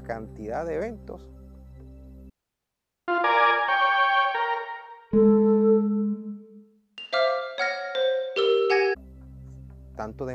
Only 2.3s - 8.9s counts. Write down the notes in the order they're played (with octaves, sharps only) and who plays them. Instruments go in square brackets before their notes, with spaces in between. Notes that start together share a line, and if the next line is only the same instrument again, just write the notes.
[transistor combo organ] F4
A#4 D5 G#5
C#5 G5
A#4
[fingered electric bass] G#3 [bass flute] A4
[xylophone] F7
C5 E5 F5 D6 F6
C#5 F#5 F6 A#6
C5
G4 A#4 E6
G4 F#5 G#5 G#6 A#6